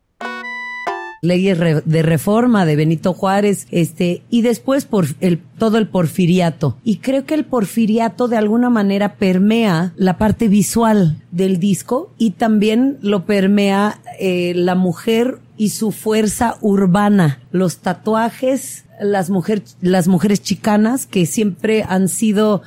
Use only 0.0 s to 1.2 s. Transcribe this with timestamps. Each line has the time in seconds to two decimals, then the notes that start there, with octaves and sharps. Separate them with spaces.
0.21 A#3 F#4 B4
0.43 B5
0.87 F4 G4 A5 B5